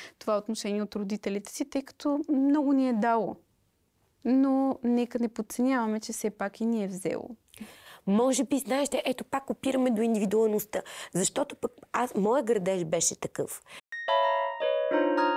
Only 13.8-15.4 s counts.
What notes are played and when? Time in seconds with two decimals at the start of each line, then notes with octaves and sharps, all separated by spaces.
13.92 A#6
14.08 C#5 E5 F5 A5 B5
14.23 A#5 A#6
14.60 B4 C#5 D#5
14.91 D4 D#4 F4 C5 C#5 A#5
15.17 A#5 D#6 F6 G#6